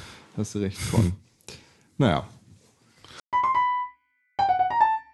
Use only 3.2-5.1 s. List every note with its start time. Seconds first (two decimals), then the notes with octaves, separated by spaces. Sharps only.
3.33 B5
3.43 C6
3.55 B5
4.39 G5
4.49 F#5
4.59 F#5
4.70 A#5
4.81 A5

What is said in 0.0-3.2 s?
Hast du recht von. naja.